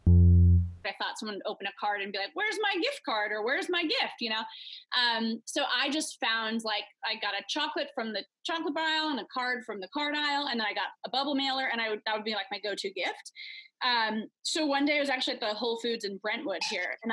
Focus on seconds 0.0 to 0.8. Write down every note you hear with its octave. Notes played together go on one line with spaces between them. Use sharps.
F2